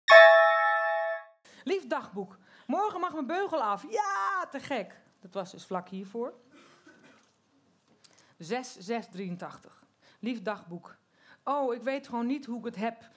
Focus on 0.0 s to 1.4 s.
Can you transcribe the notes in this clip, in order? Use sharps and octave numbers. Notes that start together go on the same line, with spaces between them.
E5 G#5 C#6 A6 A#6